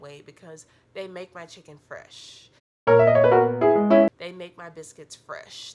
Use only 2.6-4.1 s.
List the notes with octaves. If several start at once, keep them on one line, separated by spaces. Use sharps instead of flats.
A#2 A#4 C#5
E5
D#5
C#5
B4
B3 F#4 A#4
E4 G#4
G#3
C#4 E4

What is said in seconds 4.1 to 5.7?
They make my biscuits fresh.